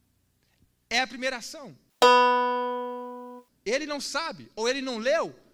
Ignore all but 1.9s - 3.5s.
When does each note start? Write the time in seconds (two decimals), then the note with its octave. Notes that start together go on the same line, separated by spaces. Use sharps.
2.02 B3